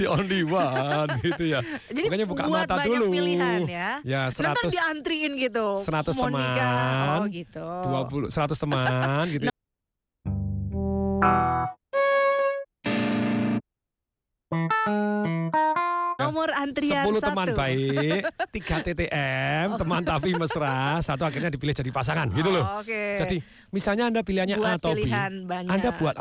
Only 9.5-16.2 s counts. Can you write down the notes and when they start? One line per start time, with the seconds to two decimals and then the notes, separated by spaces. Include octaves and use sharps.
10.26 D2 G2
10.72 E1 G3
11.22 B2 E3 F#5
11.95 C#5
12.86 A#2 G#3 A#3 D4
14.52 E3
14.70 A4
14.86 G#3
15.25 E3
15.54 D#4
15.76 F4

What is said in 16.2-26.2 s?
Nomor antrian 10 teman satu. baik, 3 TTM, teman tapi mesra, satu akhirnya dipilih jadi pasangan gitu loh. Oh, oke. Jadi misalnya Anda pilihannya Buat A atau B, banyak, Anda buat ya.